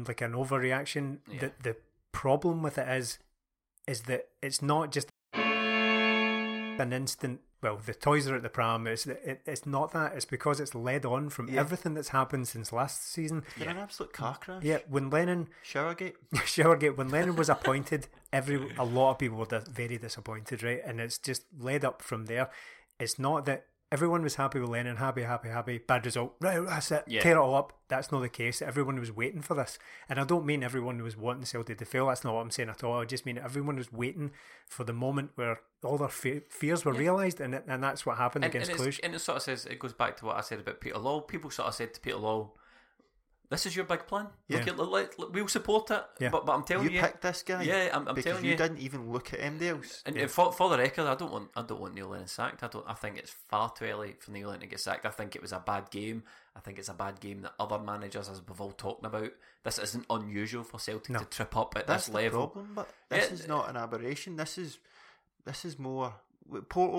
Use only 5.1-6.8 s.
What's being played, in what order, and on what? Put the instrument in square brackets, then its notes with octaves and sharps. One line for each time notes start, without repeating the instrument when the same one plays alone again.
[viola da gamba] A3 F4 C#5